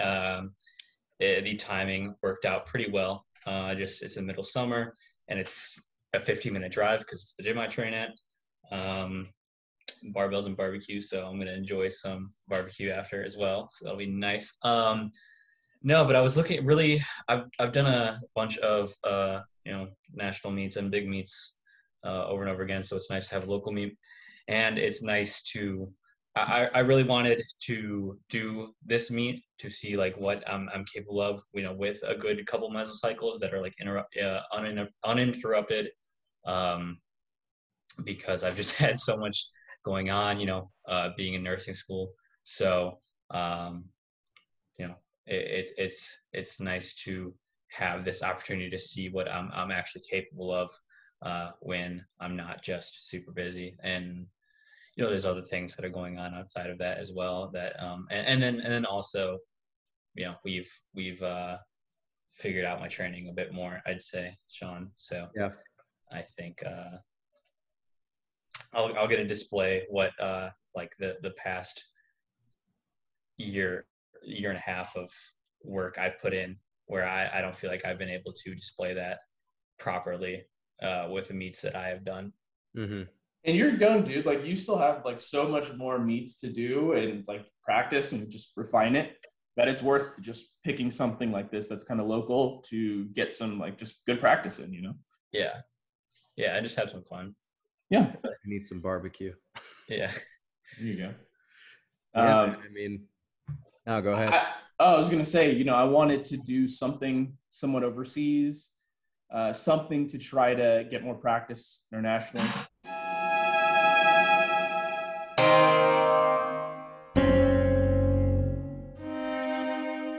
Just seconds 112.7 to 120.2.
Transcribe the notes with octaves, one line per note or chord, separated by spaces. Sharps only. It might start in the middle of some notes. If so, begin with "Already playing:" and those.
E5 G#5
D#3 A#3 C4
F#1 C4 C#4
C4 D#4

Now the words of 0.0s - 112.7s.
Um, it, the timing worked out pretty well. Uh, just it's a middle summer and it's a 15 minute drive because it's the gym I train at. Um, barbells and barbecue, so I'm gonna enjoy some barbecue after as well. So that'll be nice. Um, no, but I was looking really. I've I've done a bunch of uh, you know national meets and big meets uh, over and over again. So it's nice to have local meet, and it's nice to. I, I really wanted to do this meet to see like what I'm, I'm capable of, you know, with a good couple mesocycles that are like interrupt, uh, uninter- uninterrupted, um, because I've just had so much going on, you know, uh, being in nursing school. So, um, you know, it, it's it's nice to have this opportunity to see what I'm I'm actually capable of uh, when I'm not just super busy. And you know, there's other things that are going on outside of that as well. That um, and, and then and then also, you know, we've we've uh, figured out my training a bit more. I'd say, Sean. So yeah, I think uh, I'll I'll get a display what uh, like the the past year year and a half of work I've put in where I, I don't feel like I've been able to display that properly uh, with the meets that I have done. Mm-hmm. And you're young, dude. Like you still have like so much more meets to do and like practice and just refine it that it's worth just picking something like this that's kind of local to get some like just good practice in, you know? Yeah. Yeah. I just have some fun. Yeah. I need some barbecue. Yeah. There you go. Yeah, um, I mean, no, go ahead. I, oh, I was going to say, you know, I wanted to do something somewhat overseas, uh, something to try to get more practice internationally.